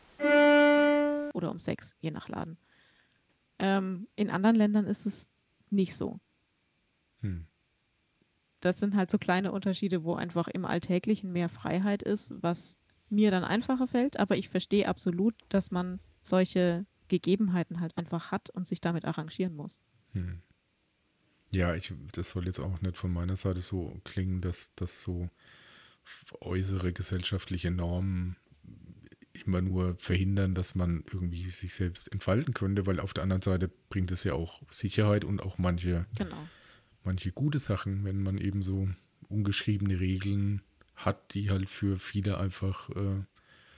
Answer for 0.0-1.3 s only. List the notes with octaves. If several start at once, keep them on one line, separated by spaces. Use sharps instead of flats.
D4